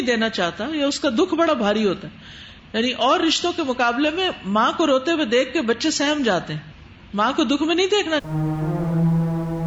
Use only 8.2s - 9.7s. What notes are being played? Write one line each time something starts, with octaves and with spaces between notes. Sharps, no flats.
D#3
D#3
F3
E3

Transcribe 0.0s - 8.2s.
دینا چاہتا، یا اس کا دکھ بڑا بھاری ہوتا ہے۔ یعنی اور رشتوں کے مقابلے میں ماں کو روتے ہوئے دیکھ کے بچے سہم جاتے ہیں۔ ماں کو دکھ میں نہیں دیکھنا